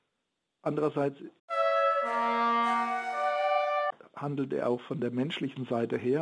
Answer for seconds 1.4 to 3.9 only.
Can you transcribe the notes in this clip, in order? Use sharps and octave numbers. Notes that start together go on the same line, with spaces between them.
C#5 E5
A#3 F5
F#5
D5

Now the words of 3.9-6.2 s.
handelt er auch von der menschlichen Seite her.